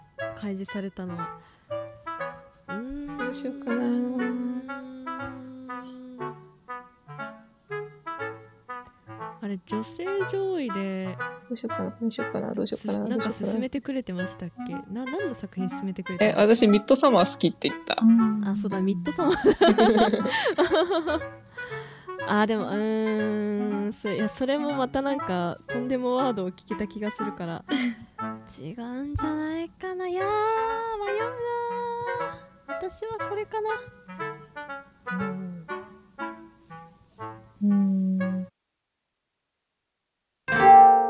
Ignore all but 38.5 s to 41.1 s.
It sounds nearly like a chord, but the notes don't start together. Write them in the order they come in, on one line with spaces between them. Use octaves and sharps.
C5 A#3 A4 G4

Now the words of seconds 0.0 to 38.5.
開示されたの。うーん。どうしようかなあれ、女性上位で、どうしようかな、どうしようかな、どうしようかな、なんかどうしようかな。勧めてくれてましたっけ？な、何の作品勧めてくれてえ、私ミッドサマー好きって言った。あ、そうだ、ミッドサマー。あ、でも、うーん、そいや、それもまたなんか、とんでもワードを聞けた気がするから、違うんじゃないかな。いやー、迷うなー。私はこれかな。うん。